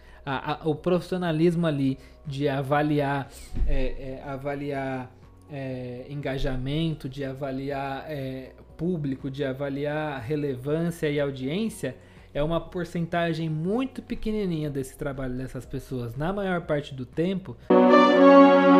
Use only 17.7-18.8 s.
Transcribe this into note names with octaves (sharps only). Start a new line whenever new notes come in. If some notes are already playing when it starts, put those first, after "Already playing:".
Already playing: F#3 B3 D4
D5
F#3 C#4 C#5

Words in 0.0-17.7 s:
A- a- o profissionalismo ali de avaliar, é, é, avaliar é, engajamento, de avaliar é, público, de avaliar relevância e audiência, é uma porcentagem muito pequenininha desse trabalho dessas pessoas. Na maior parte do tempo,